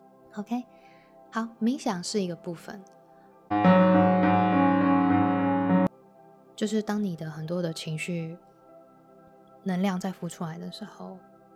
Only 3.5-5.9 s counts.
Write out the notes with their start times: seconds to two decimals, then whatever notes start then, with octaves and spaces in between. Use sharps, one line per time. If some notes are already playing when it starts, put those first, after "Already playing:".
Already playing: G#2
3.64 F#3
3.94 G#2
4.23 G#2
4.52 C#4
4.81 C#4
5.10 G#2
5.39 C#4
5.69 F#3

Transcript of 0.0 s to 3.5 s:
？OK，好，冥想是一个部分，